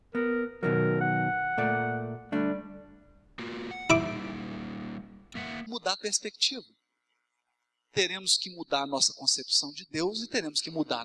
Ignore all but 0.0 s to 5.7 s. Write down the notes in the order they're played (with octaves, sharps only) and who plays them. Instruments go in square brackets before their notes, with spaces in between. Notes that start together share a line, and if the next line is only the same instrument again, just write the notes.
[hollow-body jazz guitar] B3 [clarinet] A#4
[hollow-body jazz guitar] B2 D#3 F#3 [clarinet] A#4
[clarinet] F#5
[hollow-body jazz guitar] A#2 A3 D5
[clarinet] G3 [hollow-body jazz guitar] A3 D4
[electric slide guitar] A#3 F4 F#4
F#5
[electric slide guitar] G3 A#3 D#4 [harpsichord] E4 D6
[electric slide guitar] A#3 E5 F#5